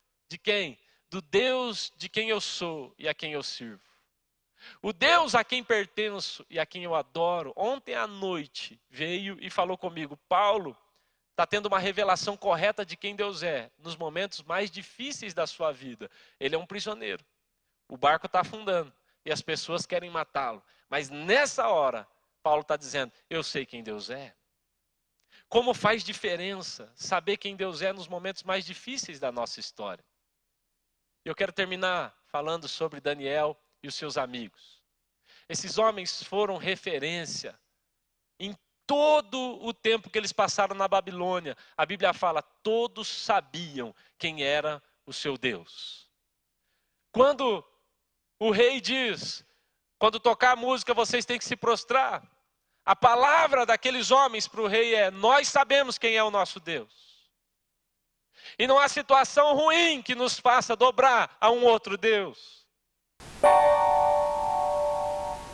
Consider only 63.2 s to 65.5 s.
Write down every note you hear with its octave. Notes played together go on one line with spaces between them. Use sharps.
D5 F#5 G5 A5 A#5 C#6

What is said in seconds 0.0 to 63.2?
De quem? Do Deus de quem eu sou e a quem eu sirvo. O Deus a quem pertenço e a quem eu adoro, ontem à noite veio e falou comigo: Paulo, está tendo uma revelação correta de quem Deus é nos momentos mais difíceis da sua vida. Ele é um prisioneiro. O barco está afundando e as pessoas querem matá-lo. Mas nessa hora, Paulo está dizendo: Eu sei quem Deus é. Como faz diferença saber quem Deus é nos momentos mais difíceis da nossa história. Eu quero terminar falando sobre Daniel e os seus amigos. Esses homens foram referência em todo o tempo que eles passaram na Babilônia. A Bíblia fala: todos sabiam quem era o seu Deus. Quando o rei diz: quando tocar a música, vocês têm que se prostrar. A palavra daqueles homens para o rei é: Nós sabemos quem é o nosso Deus. E não há situação ruim que nos faça dobrar a um outro Deus.